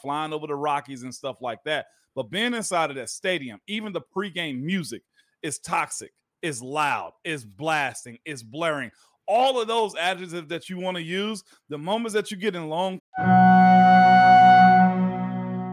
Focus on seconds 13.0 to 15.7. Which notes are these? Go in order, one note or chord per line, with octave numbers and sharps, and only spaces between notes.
B2 F#3 F#5